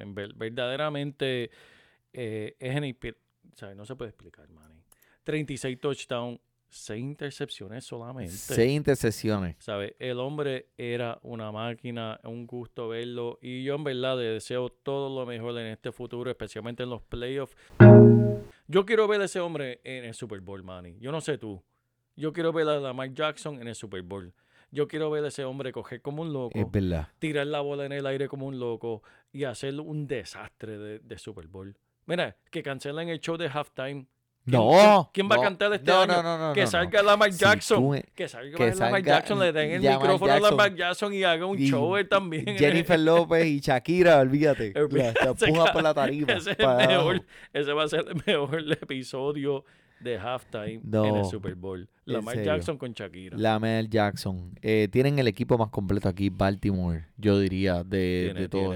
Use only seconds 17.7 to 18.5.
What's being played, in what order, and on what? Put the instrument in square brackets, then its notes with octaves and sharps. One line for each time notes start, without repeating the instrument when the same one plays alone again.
[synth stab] A#2 G#3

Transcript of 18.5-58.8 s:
Yo quiero ver a ese hombre en el Super Bowl, Manny. Yo no sé tú. Yo quiero ver a Lamar Jackson en el Super Bowl. Yo quiero ver a ese hombre coger como un loco Es verdad. tirar la bola en el aire como un loco y hacer un desastre de, de Super Bowl. Mira, que cancelen el show de halftime. ¿Quién- No. ¿Quién, va no, a cantar este no, año? No, no, no. que salga. Lamar Si Jackson. tú- que salga que Lamar salga Jackson, le den el Lamar micrófono a Jackson. Lamar Jackson y haga un Y show él también. Jennifer López y Shakira, olvídate. La, la empuja por la tarima. Ese, es el para mejor, abajo. ese va a ser el mejor episodio de halftime en el Super Bowl. Lamar. Jackson con Shakira. Lamar Jackson. Eh, tienen el equipo más completo aquí, Baltimore, yo diría, de, Tiene, de todos tiene,